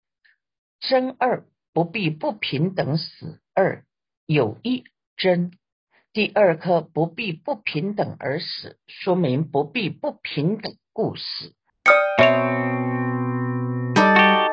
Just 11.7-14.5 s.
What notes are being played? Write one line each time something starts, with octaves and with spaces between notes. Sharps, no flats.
D5 G5 D#6 F6 C#7
B2 C4 C#5 E5 F7
G3 D#4 A4 D5
F#4 G4